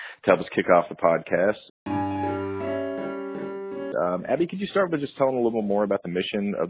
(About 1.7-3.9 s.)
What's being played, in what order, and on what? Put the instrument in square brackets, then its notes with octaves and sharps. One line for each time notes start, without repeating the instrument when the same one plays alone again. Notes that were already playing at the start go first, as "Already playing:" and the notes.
[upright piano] G2 G#5
G#5
G3
C#4 E5
G3
G3
C#4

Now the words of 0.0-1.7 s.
to help us kick off the podcast.